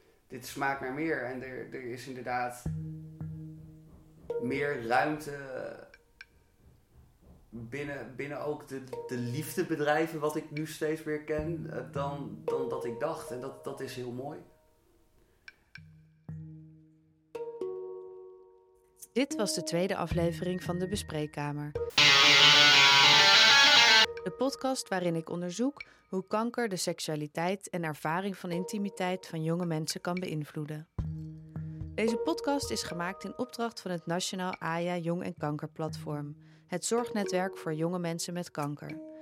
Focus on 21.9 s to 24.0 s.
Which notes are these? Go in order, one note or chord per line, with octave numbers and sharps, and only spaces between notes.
D3
C#3
D3
C#3
D3
D3
C#3
D3
A3
G3
A3
C#4
D4
A#3
A3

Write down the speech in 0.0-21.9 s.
dit smaakt naar meer. En er, er is inderdaad meer ruimte binnen, binnen ook de, de liefdebedrijven, wat ik nu steeds meer ken, eh, dan, dan dat ik dacht. En dat, dat is heel mooi. Dit was de tweede aflevering van de Bespreekkamer.